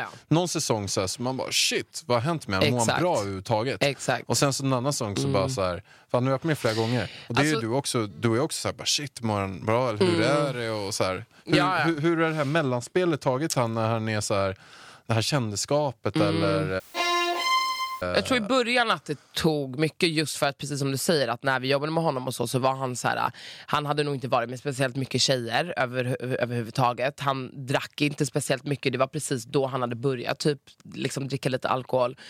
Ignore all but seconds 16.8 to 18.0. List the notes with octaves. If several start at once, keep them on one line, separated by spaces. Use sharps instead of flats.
F4
C6